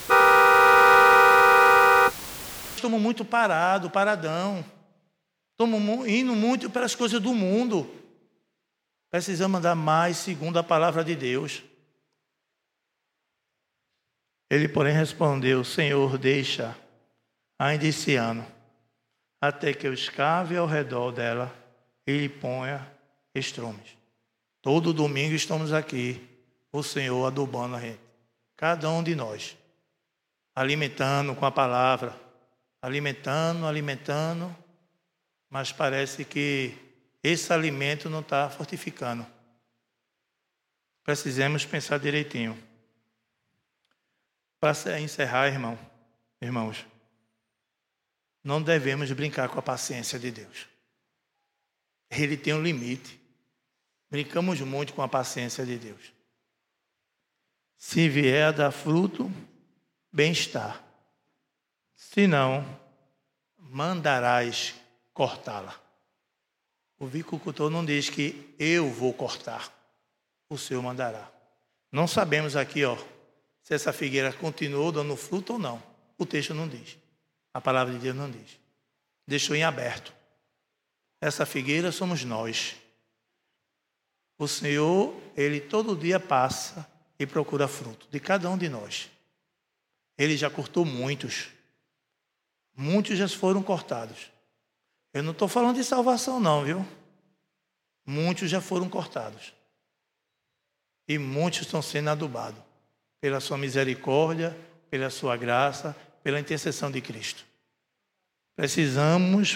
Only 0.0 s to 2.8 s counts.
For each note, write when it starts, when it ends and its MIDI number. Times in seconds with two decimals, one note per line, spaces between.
0.10 2.07 67
0.10 2.07 70
0.10 2.07 71
0.10 2.07 87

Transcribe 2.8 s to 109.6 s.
estamos muito parados, paradão. Estamos indo muito pelas coisas do mundo. Precisamos andar mais segundo a palavra de Deus. Ele, porém, respondeu: Senhor, deixa ainda esse ano, até que eu escave ao redor dela e lhe ponha estrumes. Todo domingo estamos aqui, o Senhor adubando a gente. Cada um de nós. Alimentando com a palavra. Alimentando, alimentando. Mas parece que esse alimento não está fortificando. Precisamos pensar direitinho. Para encerrar, irmão, irmãos, não devemos brincar com a paciência de Deus. Ele tem um limite. Brincamos muito com a paciência de Deus. Se vier a dar fruto, bem-estar. Se não, mandarás cortá-la. O vicultor não diz que eu vou cortar, o Senhor mandará. Não sabemos aqui, ó, se essa figueira continuou dando fruto ou não. O texto não diz. A palavra de Deus não diz. Deixou em aberto. Essa figueira somos nós. O Senhor, Ele todo dia passa e procura fruto de cada um de nós. Ele já cortou muitos. Muitos já foram cortados. Eu não estou falando de salvação, não, viu? Muitos já foram cortados. E muitos estão sendo adubados pela sua misericórdia, pela sua graça, pela intercessão de Cristo. Precisamos